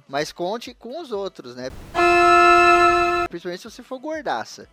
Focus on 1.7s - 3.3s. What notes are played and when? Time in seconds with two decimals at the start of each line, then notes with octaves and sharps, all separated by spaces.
1.95 F4 E6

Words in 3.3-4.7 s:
Principalmente se você for gordaça.